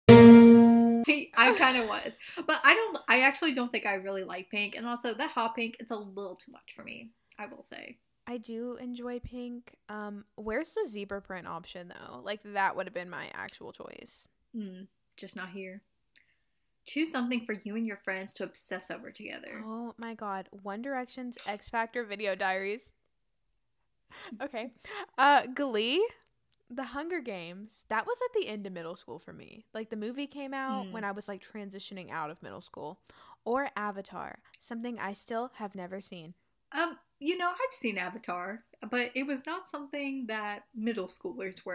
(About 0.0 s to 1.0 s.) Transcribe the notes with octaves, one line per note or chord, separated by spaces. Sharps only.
A#3